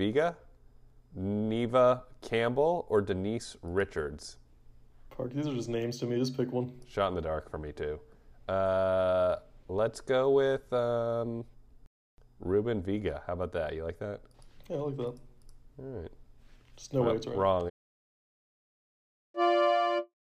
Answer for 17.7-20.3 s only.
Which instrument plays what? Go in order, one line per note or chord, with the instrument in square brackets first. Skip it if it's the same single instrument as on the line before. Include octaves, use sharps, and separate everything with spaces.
[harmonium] F4 D5